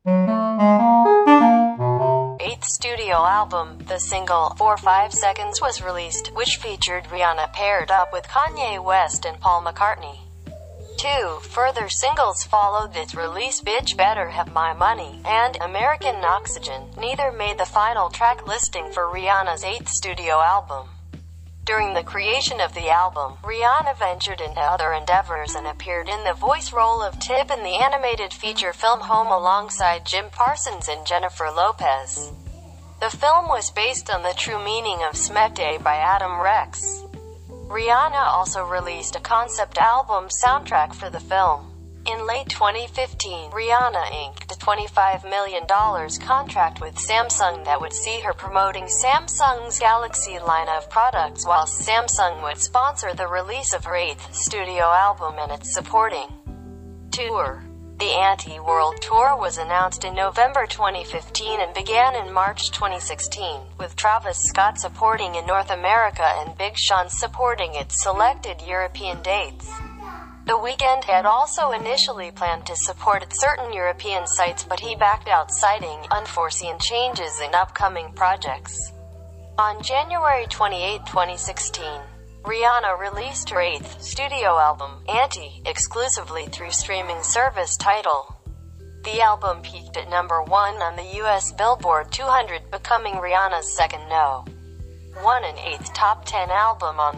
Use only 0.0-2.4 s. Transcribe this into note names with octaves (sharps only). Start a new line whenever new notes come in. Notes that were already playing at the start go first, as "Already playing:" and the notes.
F#3
A3
G#3
A#3
G#4
D4
A#3
B2
C3